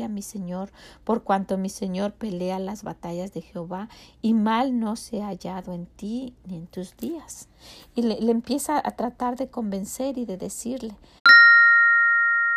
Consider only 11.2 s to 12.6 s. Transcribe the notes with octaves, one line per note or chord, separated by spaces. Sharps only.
F6 A#6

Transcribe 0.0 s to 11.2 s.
a mi Señor, por cuanto mi Señor pelea las batallas de Jehová, y mal no se ha hallado en ti ni en tus días. Y le, le empieza a tratar de convencer y de decirle,